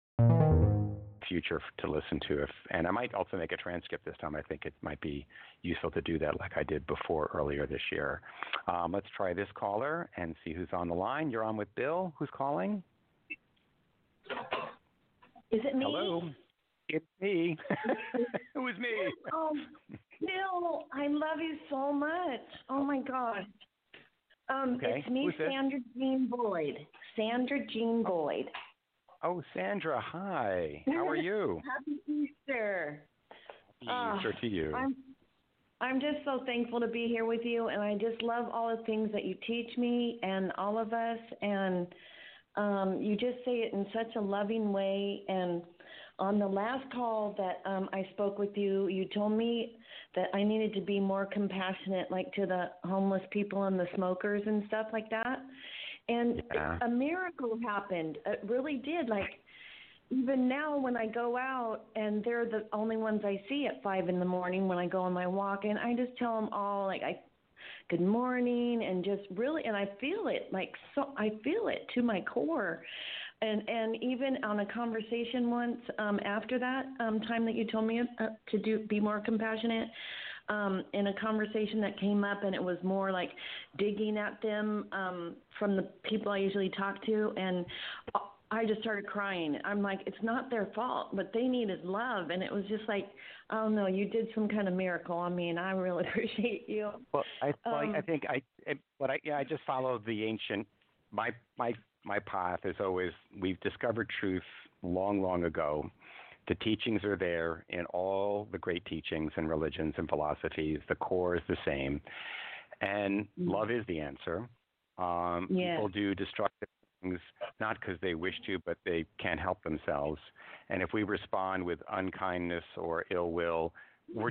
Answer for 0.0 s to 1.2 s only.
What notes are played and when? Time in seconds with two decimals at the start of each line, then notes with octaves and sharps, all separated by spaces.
0.19 A#2
0.30 E3
0.40 D#3
0.51 E2
0.62 G#2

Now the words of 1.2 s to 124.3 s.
future to listen to. If and I might also make a transcript this time. I think it might be useful to do that, like I did before earlier this year. Um, let's try this caller and see who's on the line. You're on with Bill. Who's calling? Is it me? Hello. It's me. it was me? Oh, Bill, I love you so much. Oh my God. Um, Okay, it's me, who's this? Sandra Jean Boyd. Sandra Jean Boyd. Oh, Sandra, hi. How are you? Happy Easter. Ah, Easter to you. I'm I'm just so thankful to be here with you and I just love all the things that you teach me and all of us and um you just say it in such a loving way and on the last call that um I spoke with you, you told me that I needed to be more compassionate like to the homeless people and the smokers and stuff like that. And Yeah. a miracle happened. It really did like even now when I go out and they're the only ones I see at five in the morning when I go on my walk and I just tell them all like I good morning and just really and I feel it like so I feel it to my core and and even on a conversation once um after that um time that you told me uh, to do be more compassionate um in a conversation that came up and it was more like digging at them um from the people I usually talk to and I just started crying. I'm like, it's not their fault. What they need is love. And it was just like, I don't know, you did some kind of miracle on me, and I really appreciate you. well, I, well, I- I um, think I, it, but I, yeah, I just follow the ancient. My my my path is always we've discovered truth long, long ago. The teachings are there in all the great teachings and religions and philosophies. The core is the same, and love is the answer. Um, Yeah. People do destructive things not because they wish to, but they can't help themselves. And if we respond with unkindness or ill will, we're